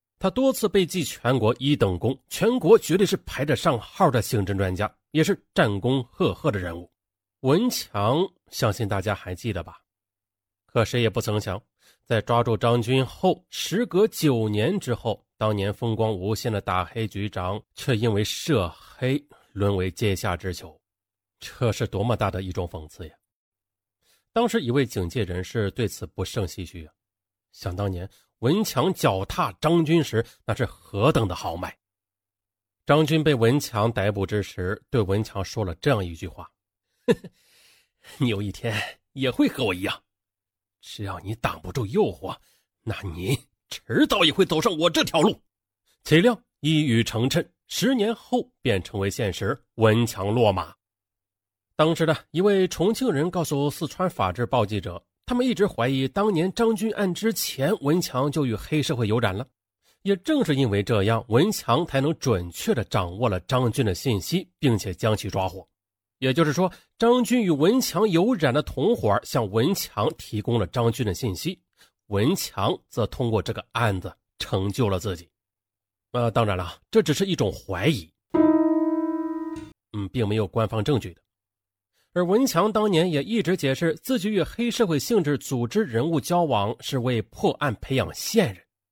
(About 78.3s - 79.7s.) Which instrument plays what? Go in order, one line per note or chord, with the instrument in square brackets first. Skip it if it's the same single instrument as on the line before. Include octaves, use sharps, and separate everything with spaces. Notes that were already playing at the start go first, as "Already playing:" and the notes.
[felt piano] D#4 E4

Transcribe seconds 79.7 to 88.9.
嗯，并没有官方证据的。而文强当年也一直解释自己与黑社会性质组织人物交往是为破案培养线人。